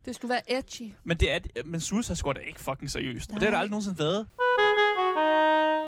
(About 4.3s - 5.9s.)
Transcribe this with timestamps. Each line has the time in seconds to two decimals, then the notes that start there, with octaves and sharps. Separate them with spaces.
4.40 B4
4.58 G#4
4.77 G#4
4.97 F#4
5.16 D#4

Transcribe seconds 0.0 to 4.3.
Det skulle være edgy. Men, det er, men Suicide Squad er ikke fucking seriøst. Og det har der Nej. aldrig nogensinde været.